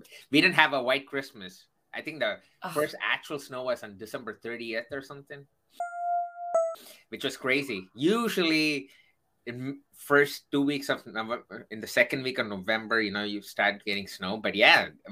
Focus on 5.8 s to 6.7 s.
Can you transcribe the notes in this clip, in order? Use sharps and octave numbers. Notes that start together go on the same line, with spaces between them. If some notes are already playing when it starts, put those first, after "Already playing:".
Already playing: F5
E5